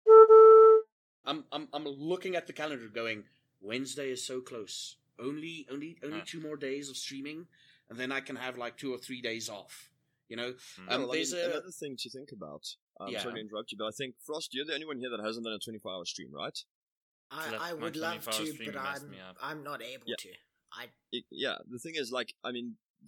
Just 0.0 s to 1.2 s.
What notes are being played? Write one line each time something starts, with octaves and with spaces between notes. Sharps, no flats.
A4
A4